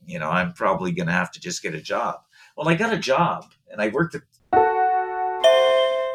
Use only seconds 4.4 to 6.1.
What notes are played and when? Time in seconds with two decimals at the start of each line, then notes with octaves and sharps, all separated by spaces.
4.53 F#4 A4
5.44 C5 E5 G7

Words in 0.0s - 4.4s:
You know, I'm probably going to have to just get a job. Well, I got a job and I worked at,